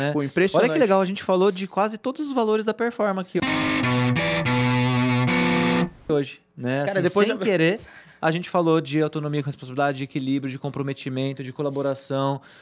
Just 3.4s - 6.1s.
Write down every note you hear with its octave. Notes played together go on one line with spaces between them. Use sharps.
C4 D#4
B2
E3 D5
B2
F3 B3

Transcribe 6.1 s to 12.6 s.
hoje, né? Cara, Assim, depois sem da- querer, a gente falou de autonomia com responsabilidade, de equilíbrio, de comprometimento, de colaboração,